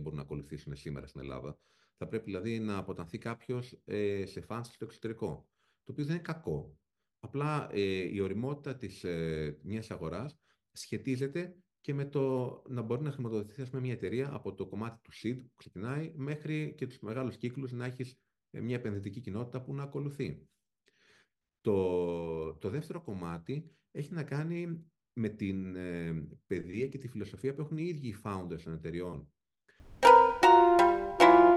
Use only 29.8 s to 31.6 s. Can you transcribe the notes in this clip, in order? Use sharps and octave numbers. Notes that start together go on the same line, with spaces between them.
C4 A#4 B4
F4 F#4 A#5
G3
E3 F#3 E4 F4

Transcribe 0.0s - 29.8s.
μπορούν να ακολουθήσουν σήμερα στην Ελλάδα. Θα πρέπει δηλαδή να αποτανθεί κάποιος ε, σε funds στο εξωτερικό, το οποίο δεν είναι κακό. Απλά ε, η οριμότητα της ε, μιας αγοράς σχετίζεται και με το να μπορεί να χρηματοδοτηθεί με μια εταιρεία από το κομμάτι του seed που ξεκινάει μέχρι και τους μεγάλους κύκλους να έχεις ε, μια επενδυτική κοινότητα που να ακολουθεί. Το, το δεύτερο κομμάτι έχει να κάνει με την ε, παιδεία και τη φιλοσοφία που έχουν οι ίδιοι οι founders των εταιριών.